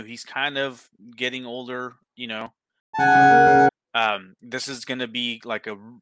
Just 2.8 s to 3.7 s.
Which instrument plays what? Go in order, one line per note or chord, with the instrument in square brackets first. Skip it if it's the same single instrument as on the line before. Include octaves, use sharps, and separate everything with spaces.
[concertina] A5
[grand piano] C#3 [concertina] F#5 G#5
[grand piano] C#3
A#3
C#3